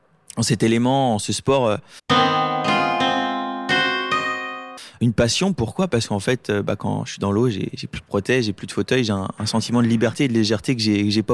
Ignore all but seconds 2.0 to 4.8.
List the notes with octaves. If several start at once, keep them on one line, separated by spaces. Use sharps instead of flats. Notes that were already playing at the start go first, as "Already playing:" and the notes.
D#3 B3 C4
G#3 F4
C4
F#4 C5
D#5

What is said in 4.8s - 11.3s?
une passion. Pourquoi? Parce qu'en fait, euh, bah, quand je suis dans l'eau, j'ai plus de protège, j'ai plus de fauteuil, j'ai un, un, sentiment de liberté et de légèreté que j'ai pas